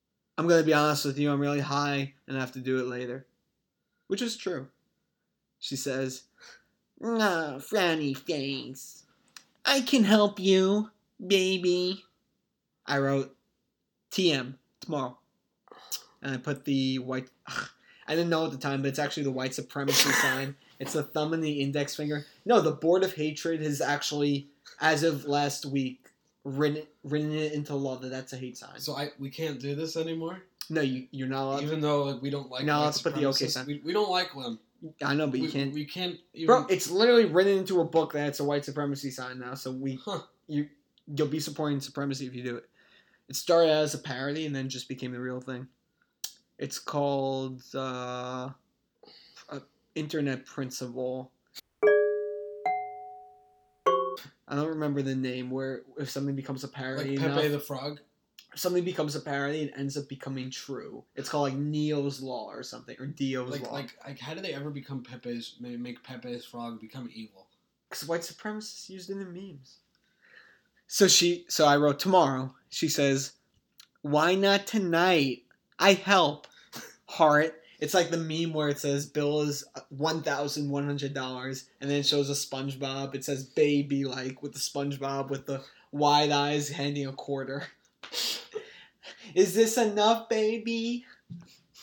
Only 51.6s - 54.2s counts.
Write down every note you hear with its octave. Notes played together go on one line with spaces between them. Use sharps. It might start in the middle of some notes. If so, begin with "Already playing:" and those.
G#4 D5
F#5
F#4 G4 C5 C#6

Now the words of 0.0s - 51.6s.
"I'm gonna be honest with you. I'm really high and I have to do it later," which is true. She says. No, frowny face. I can help you, baby. I wrote TM tomorrow. And I put the white. I didn't know at the time, but it's actually the white supremacy sign. It's the thumb and the index finger. No, the Board of Hatred has actually, as of last week, written written it into law that that's a hate sign. So I we can't do this anymore, No, you you're not allowed. even though like, we don't like. No, let's put the okay sign. We, we don't like them. I know, but you can't. We can't. Even, Bro, it's literally written into a book that it's a white supremacy sign now. So we, Huh. you, you'll be supporting supremacy if you do it. It started as a parody and then just became the real thing. It's called uh, uh, Internet Principle.